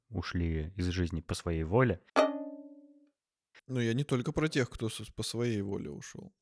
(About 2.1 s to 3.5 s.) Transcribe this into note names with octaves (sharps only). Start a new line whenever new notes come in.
C#4 D4 D#5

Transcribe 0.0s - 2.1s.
ушли из жизни по своей воле.